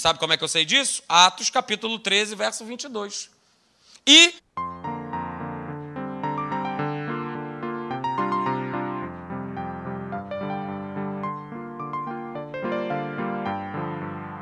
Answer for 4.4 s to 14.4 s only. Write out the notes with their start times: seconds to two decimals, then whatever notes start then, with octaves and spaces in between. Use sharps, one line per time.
4.57 F2 C6
4.84 D3 A#3 A#5
5.13 F2 A#5
5.40 D3 A#3
5.68 D3
5.96 G3 C4
6.23 D3 A#5
6.38 D6
6.51 G3 C4 A#5
6.65 G5
6.79 D3
7.08 A#3 F4
7.35 D3
7.63 A#3 F4
7.90 C3 G5
8.04 A#5
8.18 G3 D4 F4 C6
8.32 C6
8.46 C3 A#5
8.73 G3 D4 F4
9.02 F2
9.30 C3 G3
9.57 F2 G5
9.85 C3 G3
10.12 G2 F5
10.31 D5
10.41 D3 G3
10.50 G5
10.68 G2
10.96 D3 G3
11.23 D3 C6
11.52 A#3 F4
11.80 D3 D6
11.93 C6
12.07 A#3 G5
12.11 F4
12.35 D3 D5
12.54 C5
12.62 G3 A#3 F4
12.72 D5
12.90 D3 F5
13.18 G3 A#3 F4
13.46 G2 G5
13.74 D3 F3
14.02 G2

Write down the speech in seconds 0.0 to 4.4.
sabe como é que eu sei disso? Atos capítulo 13, verso 22. E,